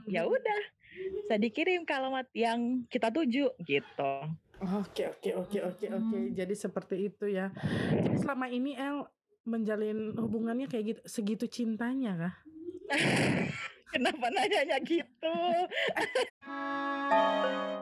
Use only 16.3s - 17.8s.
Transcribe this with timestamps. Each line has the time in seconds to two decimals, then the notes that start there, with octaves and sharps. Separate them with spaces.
16.46 C#4 E4
17.11 G3 C4 D#5 E5 A5 D#6
17.44 C5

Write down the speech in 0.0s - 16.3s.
Mhm. Ya udah, bisa dikirim ke alamat yang kita tuju gitu. Oke oke oke oke oke. Hmm. Jadi seperti itu ya. Jadi selama ini El menjalin hubungannya kayak gitu segitu cintanya kah? Kenapa nanyanya gitu?